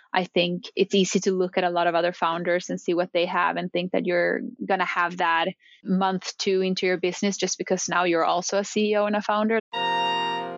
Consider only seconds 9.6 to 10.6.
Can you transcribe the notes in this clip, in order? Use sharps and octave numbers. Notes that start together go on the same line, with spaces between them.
C3 F3 A#3 A#5